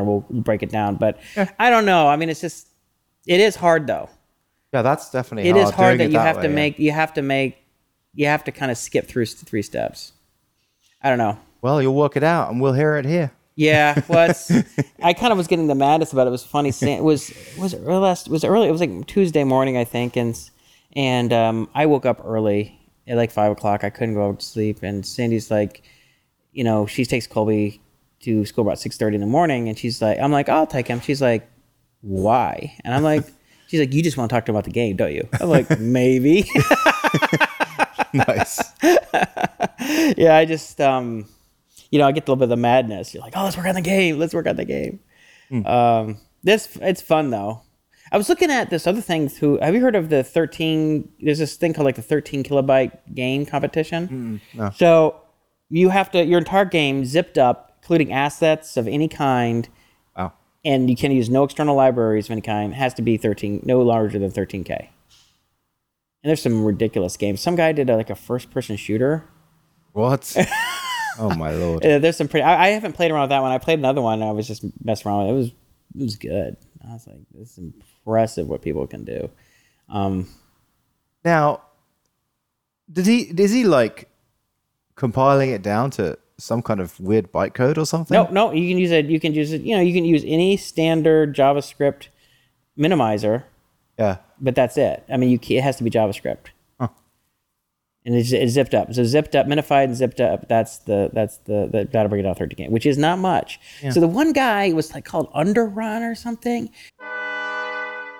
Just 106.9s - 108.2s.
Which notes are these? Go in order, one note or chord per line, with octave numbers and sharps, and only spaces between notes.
G#3 D4 B4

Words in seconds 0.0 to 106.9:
We'll, we'll break it down. But I don't know. I mean, it's just, it is hard though. Yeah, that's definitely It is hard doing that it you have way, to yeah. make, you have to make, you have to kind of skip through three steps. I don't know. Well, you'll work it out, and we'll hear it here. Yeah, well, I kind of was getting the maddest about it. It was funny. It was was it early last was it early. It was like Tuesday morning, I think, and and um, I woke up early at like five o'clock. I couldn't go to sleep, and Sandy's like, you know, she takes Colby to school about six thirty in the morning, and she's like, I'm like, I'll take him. She's like, why? And I'm like, she's like, you just want to talk to him about the game, don't you? I'm like, maybe. nice. yeah, I just um, you know, I get a little bit of the madness. You're like, oh, let's work on the game. Let's work on the game. Um, this it's fun though. I was looking at this other thing too. Have you heard of the 13? There's this thing called like the 13 kilobyte game competition. no. So you have to your entire game zipped up, including assets of any kind, Wow. and you can use no external libraries of any kind. It has to be 13, no larger than 13k. And there's some ridiculous games. Some guy did a, like a first person shooter. What? oh my lord. Uh, there's some pretty. I, I haven't played around with that one. I played another one. And I was just messing around with it. It was it was good. I was like, this is impressive what people can do. Um, Now, did he? Is he like compiling it down to some kind of weird bytecode or something? no, no, you can use it. You can use it. You know, you can use any standard JavaScript minimizer, Yeah. but that's it. I mean, you it has to be JavaScript. And it's, it's zipped up. So zipped up, minified, and zipped up. That's the that's the the that'll bring it down thirty game, which is not much. So the one guy was like called Underrun or something,